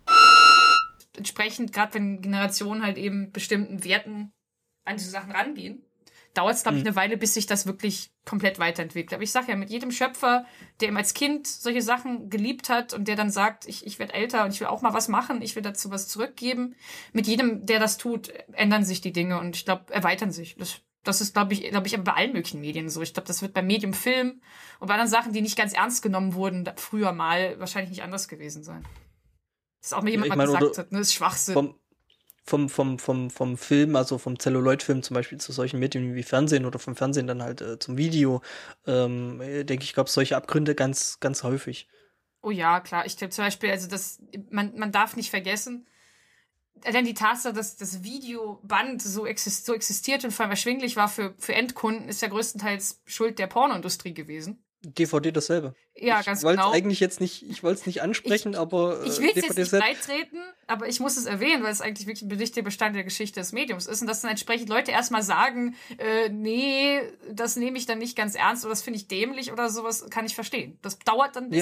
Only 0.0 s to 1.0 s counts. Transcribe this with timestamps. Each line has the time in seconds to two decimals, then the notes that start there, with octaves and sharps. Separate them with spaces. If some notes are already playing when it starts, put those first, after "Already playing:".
0.10 E6 F6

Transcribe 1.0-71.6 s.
entsprechend, gerade wenn Generationen halt eben bestimmten Werten an diese Sachen rangehen, dauert es, glaube ich, eine Weile, bis sich das wirklich komplett weiterentwickelt. Aber ich sage ja, mit jedem Schöpfer, der ihm als Kind solche Sachen geliebt hat und der dann sagt, ich, ich werde älter und ich will auch mal was machen, ich will dazu was zurückgeben, mit jedem, der das tut, ändern sich die Dinge und ich glaube, erweitern sich. Das, das ist, glaube ich, glaube ich, bei allen möglichen Medien so. Ich glaube, das wird beim Medium Film und bei anderen Sachen, die nicht ganz ernst genommen wurden, früher mal, wahrscheinlich nicht anders gewesen sein. Das ist auch mir jemand Ja, ich mal meine, gesagt hat, ne, das ist Schwachsinn. Vom, vom, vom, vom, Film, also vom Celluloid-Film zum Beispiel zu solchen Medien wie Fernsehen oder vom Fernsehen dann halt äh, zum Video, ähm, äh, denke ich, gab es solche Abgründe ganz, ganz häufig. Oh ja, klar. Ich glaube zum Beispiel, also das, man, man darf nicht vergessen, denn die Tatsache, dass das Videoband so, exist, so existiert und vor allem erschwinglich war für, für Endkunden, ist ja größtenteils Schuld der Pornoindustrie gewesen. DVD dasselbe. Ja, ich ganz wollte genau. eigentlich jetzt nicht, ich wollte es nicht ansprechen, aber äh, Ich will es jetzt nicht beitreten, aber ich muss es erwähnen, weil es eigentlich wirklich ein wichtiger Bestandteil der Geschichte des Mediums ist und dass dann entsprechend Leute erstmal sagen, äh, nee, das nehme ich dann nicht ganz ernst oder das finde ich dämlich oder sowas, kann ich verstehen. Das dauert dann ein Ja.